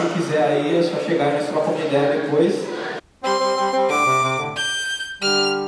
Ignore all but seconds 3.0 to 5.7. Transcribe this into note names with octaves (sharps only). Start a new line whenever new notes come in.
G3 C4 C6
G3 C4
G3 C4
G3 C4
A2 D3 D6
C3
C3
A2 D3
G6
D3 G3 F6